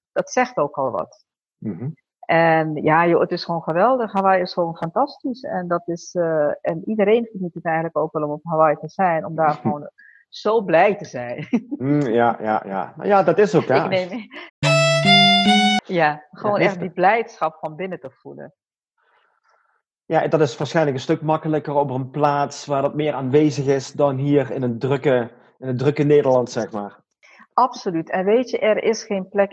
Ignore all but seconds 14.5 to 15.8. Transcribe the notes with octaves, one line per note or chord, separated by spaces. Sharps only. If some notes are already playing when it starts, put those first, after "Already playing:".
D3 E5
G3 F5
G#3 F#5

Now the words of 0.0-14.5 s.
Dat zegt ook al wat. Mhm. En ja, joh, het is gewoon geweldig. Hawaii is gewoon fantastisch. En dat is, uh, en iedereen geniet het eigenlijk ook wel om op Hawaii te zijn, om daar gewoon zo blij te zijn. Mm, ja, ja, ja. Nou ja, dat is ook, ja. Ik neem,